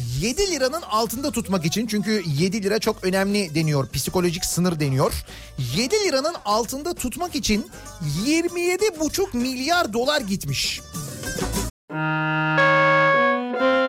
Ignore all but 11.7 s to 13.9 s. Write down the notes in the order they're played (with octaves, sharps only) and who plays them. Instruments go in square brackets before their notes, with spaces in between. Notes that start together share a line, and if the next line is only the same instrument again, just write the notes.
[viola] D#3
[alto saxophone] C#5
[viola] B3
C4 F5